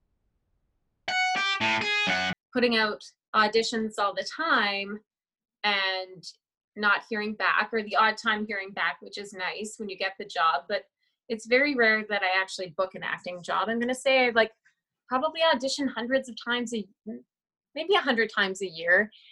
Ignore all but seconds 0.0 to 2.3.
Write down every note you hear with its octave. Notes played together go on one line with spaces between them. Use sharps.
F#5
G4
A2
G#4
F#2 F#5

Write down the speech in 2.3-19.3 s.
putting out auditions all the time and not hearing back or the odd time hearing back, which is nice when you get the job. But it's very rare that I actually book an acting job. I'm gonna say I like probably audition hundreds of times a maybe a hundred times a year